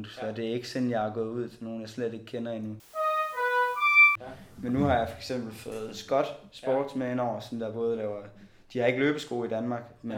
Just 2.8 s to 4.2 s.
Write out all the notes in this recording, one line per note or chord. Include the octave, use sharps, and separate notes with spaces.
D#5
B4
D6